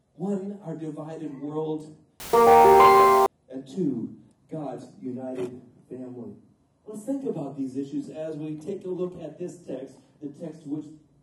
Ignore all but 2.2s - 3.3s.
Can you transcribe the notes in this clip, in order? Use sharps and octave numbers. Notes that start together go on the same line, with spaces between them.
A#3
G5
G4
C6
E5